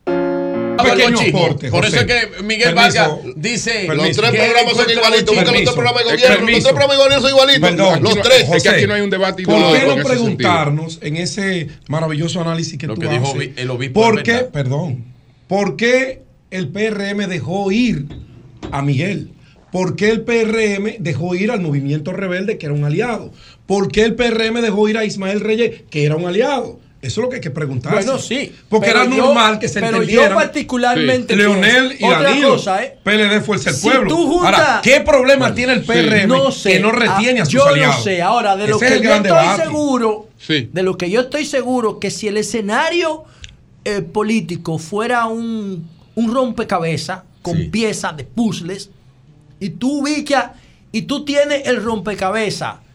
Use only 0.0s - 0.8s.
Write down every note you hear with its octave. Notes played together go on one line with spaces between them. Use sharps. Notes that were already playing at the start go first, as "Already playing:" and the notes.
F3 C#4 F4
A#2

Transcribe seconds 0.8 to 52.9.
le hizo Balaguer. Por eso es que Miguel. Vargas dice Los tres programas son igualitos. Los de Eh, tres programas de gobierno son igualitos. Los no- tres. Es que José, aquí no hay un debate ¿Por qué en no preguntarnos en ese maravilloso análisis que Lo tú que dijo haces? el obispo ¿Por qué, perdón, por qué el PRM dejó ir a Miguel? ¿Por qué el PRM dejó ir al movimiento rebelde, que era un aliado? ¿Por qué el PRM dejó ir a Ismael Reyes, que era un aliado? Eso es lo que hay que preguntarse. Bueno, sí. Porque Pero era yo- normal que se pero yo entendieran. particularmente Leonel y Danilo. cosa, ¿eh? PLD Fuerza del Si Pueblo. tú Ahora, ¿qué problema tiene el PRM No sé. que no retiene a Ah, sus yo aliados? no sé. Ahora, de lo Ese que yo estoy debate. seguro, Sí. de lo que yo estoy seguro, que si el escenario eh, político fuera un, un rompecabezas con Sí. piezas de puzzles, y tú ubicas, y tú tienes el rompecabezas